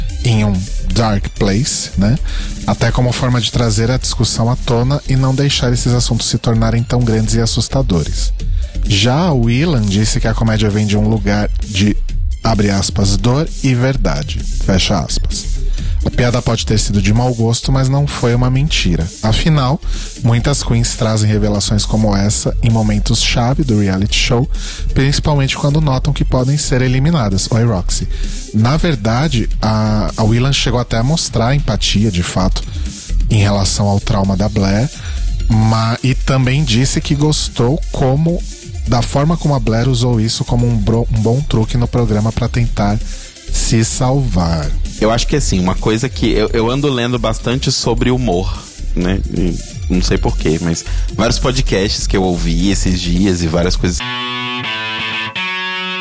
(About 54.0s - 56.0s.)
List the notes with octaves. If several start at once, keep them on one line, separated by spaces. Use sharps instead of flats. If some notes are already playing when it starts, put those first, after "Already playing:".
Already playing: B2
A2
A2
A2
F#3